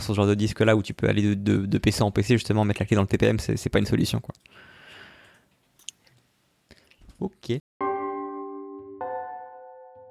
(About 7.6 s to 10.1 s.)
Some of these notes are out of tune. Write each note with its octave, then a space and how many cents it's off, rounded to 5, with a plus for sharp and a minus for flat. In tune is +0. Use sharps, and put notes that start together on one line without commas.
D4 -20 G4 +0 C6 +20
C5 -25 F#5 -5 A5 +0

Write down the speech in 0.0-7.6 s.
sur ce genre de disque là où tu peux aller de, de- de PC en PC justement mettre la clé dans le TPM, c'est pas une solution quoi. Ok.